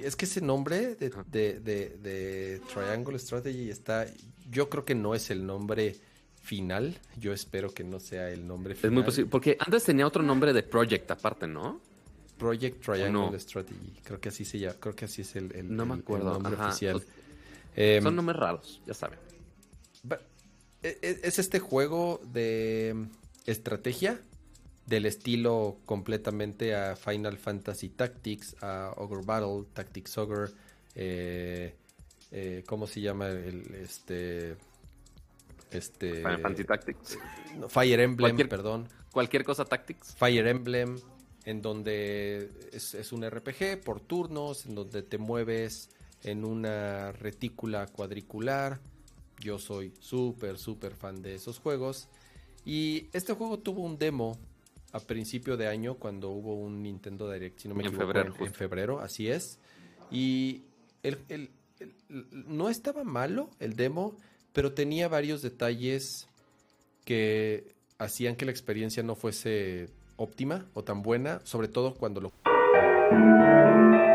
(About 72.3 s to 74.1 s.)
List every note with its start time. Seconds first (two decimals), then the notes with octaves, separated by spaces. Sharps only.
72.46 G#4 A#4 B4 A#5 D6
72.74 F#4 G#4 A#4 D#5 G5
73.11 A3 E4 F#5
73.40 D3 G#3 E4 A#4
73.65 A3 F4 G4 A4
73.92 D#5 E5 G5 A5 D#6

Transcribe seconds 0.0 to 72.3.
Es que ese nombre de, de, Triangle Strategy está. Yo creo que no es el nombre final. Yo espero que no sea el nombre final. Es muy posible. Porque antes tenía otro nombre de Project aparte, ¿no? Project Triangle Strategy. Creo que así se llama. Creo que así es el, no me acuerdo. nombre oficial. Em, son nombres raros, ya saben. E, e, es este juego de estrategia del estilo completamente a Final Fantasy Tactics, a Ogre Battle, Tactics Ogre, eh, eh, ¿cómo se llama el este este Final Fantasy Tactics? Fire Emblem, perdón. Cualquier cosa Tactics. Fire Emblem, en donde es, es un RPG por turnos, en donde te mueves en una retícula cuadricular. Yo soy súper, súper fan de esos juegos. Y este juego tuvo un demo a principio de año cuando hubo un Nintendo Direct, si no me en equivoco, febrero, en, febrero, así es. Y el, no estaba malo el demo, pero tenía varios detalles que hacían que la experiencia no fuese óptima o tan buena, sobre todo cuando lo